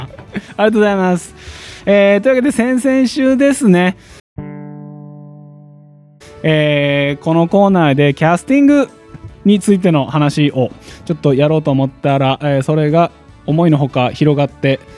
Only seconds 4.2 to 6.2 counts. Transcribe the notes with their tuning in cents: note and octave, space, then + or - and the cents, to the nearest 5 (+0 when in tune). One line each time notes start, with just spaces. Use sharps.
D3 +0 G3 -5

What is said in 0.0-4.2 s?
ありがとうございます、えーというわけで先々週ですね、